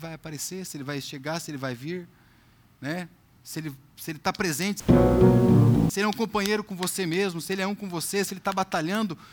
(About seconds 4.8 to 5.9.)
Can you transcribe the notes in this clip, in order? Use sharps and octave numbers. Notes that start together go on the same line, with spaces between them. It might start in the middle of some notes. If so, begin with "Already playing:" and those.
B1 B2 F3 F#3
B2 F#3 A#3
A#2 D3
A1